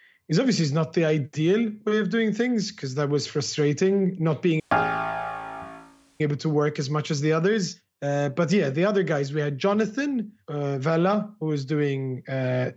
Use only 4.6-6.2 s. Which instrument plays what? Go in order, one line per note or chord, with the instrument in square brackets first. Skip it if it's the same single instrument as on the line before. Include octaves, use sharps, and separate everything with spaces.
[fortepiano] A1 G#4 [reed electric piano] G5 G#5 F6